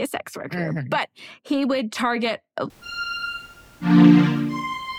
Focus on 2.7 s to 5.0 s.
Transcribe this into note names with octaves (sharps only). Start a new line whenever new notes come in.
F6
D3 F3 A#3 D4
C6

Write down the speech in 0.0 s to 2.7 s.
a sex worker. Mhm. But he would target,